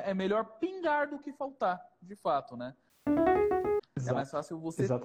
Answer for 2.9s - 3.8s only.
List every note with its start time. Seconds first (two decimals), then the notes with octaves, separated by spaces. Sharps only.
3.07 D4
3.17 E4
3.26 F#4
3.35 G#4
3.51 F#4
3.64 G#4